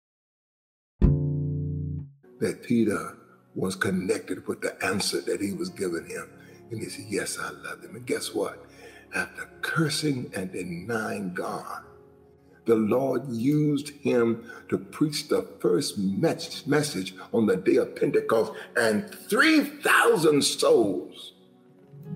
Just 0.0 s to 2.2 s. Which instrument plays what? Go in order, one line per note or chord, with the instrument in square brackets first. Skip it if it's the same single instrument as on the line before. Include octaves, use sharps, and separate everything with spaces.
[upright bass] F2 D3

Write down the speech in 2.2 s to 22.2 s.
that Peter was connected with the answer that he was giving him. And he said, Yes, I love him. And guess what? after cursing and denying God. The Lord used him to preach the first message on the day of Pentecost, and 3,000 souls